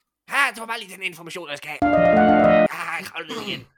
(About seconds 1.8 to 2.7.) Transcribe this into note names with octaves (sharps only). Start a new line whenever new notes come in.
D4 F5
F3 D#5
F5
A3 F#5
D4 F5
E5
F3 D#5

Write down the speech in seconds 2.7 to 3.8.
Ah, jeg kravler ned igen.